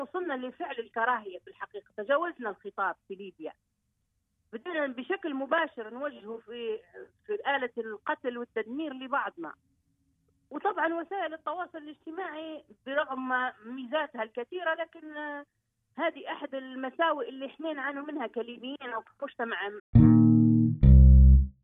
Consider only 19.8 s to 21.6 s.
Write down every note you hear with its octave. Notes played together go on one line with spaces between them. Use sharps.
A#2 D#3
C2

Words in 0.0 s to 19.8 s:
وصلنا لفعل الكراهية في الحقيقة. تجاوزنا الخطاب في ليبيا. بدنا بشكل مباشر نوجهه في في آلة القتل والتدمير لبعضنا. وطبعا وسائل التواصل الاجتماعي برغم ميزاتها الكثيرة لكن هذه أحد المساوئ اللي إحنا نعاني منها كليبيين أو كمجتمع